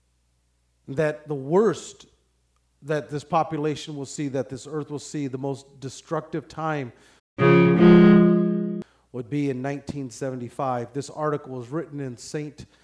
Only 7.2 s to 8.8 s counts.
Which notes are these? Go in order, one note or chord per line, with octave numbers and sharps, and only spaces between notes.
C#3 F3
F3 G#3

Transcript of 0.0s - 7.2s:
That the worst that this population will see, that this earth will see, the most destructive time